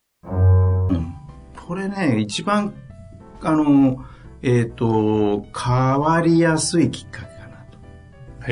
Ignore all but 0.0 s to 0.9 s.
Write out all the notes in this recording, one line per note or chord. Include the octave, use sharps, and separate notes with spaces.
F#2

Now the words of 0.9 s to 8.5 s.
うん、これね、一番、あの、えっ、ー、と、変わりやすいきっかけかなと。